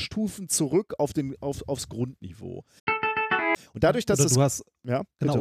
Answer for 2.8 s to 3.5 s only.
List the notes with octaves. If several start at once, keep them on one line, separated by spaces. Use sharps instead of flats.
A4
A4
A4
F#4 A4
E4 G#4